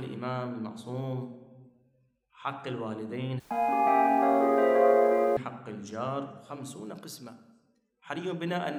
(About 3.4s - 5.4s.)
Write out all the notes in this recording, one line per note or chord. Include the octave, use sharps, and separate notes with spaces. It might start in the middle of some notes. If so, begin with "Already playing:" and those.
A#3 F5 G#5
C#4 G4
G#5
A#3 E5 G5
C#4 G4
A#3 C#5 F5
F4 G#4
A#3 C5 E5
F4 G#4 C#5 F5
A#3
F4 G#4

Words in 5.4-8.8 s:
حق الجار خمسون قسمة. حري بنا أن